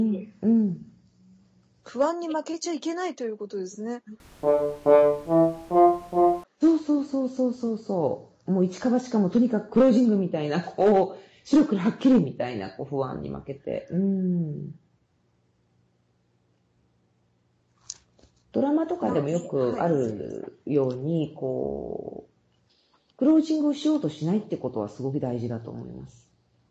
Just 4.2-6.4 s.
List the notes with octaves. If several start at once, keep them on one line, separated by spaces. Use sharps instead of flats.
D3
D3
E3
F3
F3